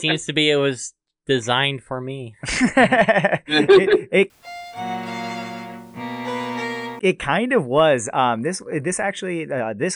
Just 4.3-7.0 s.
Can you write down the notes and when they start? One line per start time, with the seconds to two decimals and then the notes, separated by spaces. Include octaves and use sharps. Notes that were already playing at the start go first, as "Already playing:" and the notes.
4.44 F5
4.75 A#2 F#3 A#3 F#5
5.05 F5
5.95 B2 A#3
6.25 B4
6.56 A#4